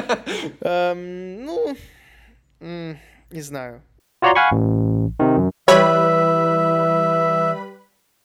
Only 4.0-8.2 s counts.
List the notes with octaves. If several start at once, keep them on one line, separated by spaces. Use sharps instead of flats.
F4 F#4 C#5 D5 A#5 C6
F5 F#5 G#5 B5 C#6
A1
C3 D#3
F#2
E3 G3 B4 C#5 E5 B5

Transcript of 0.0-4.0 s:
Эм, ну, не знаю.